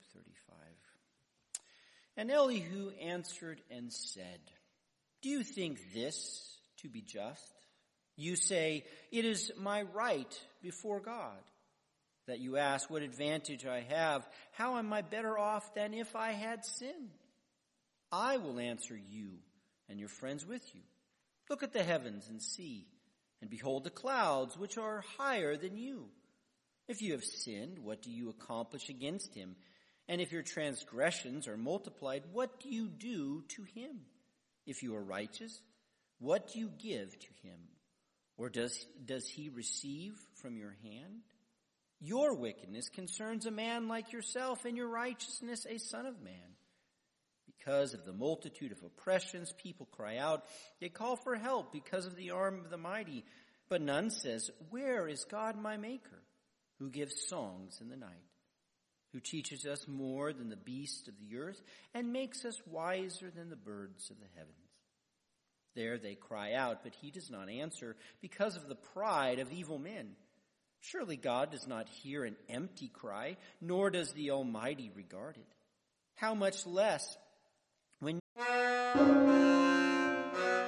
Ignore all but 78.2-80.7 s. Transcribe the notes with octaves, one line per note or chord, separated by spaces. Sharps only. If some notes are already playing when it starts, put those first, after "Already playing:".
B3
D#3 C#4 C5 D5
F3 C4
F#3 B3